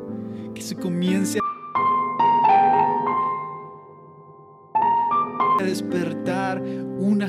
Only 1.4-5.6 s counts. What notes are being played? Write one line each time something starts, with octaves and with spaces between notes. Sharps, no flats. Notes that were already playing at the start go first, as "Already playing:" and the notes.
Already playing: D6
C6
A#5
A5
G5
A#5
A5
C6
A5
A#5
D6
C6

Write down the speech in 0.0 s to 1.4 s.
Que se comience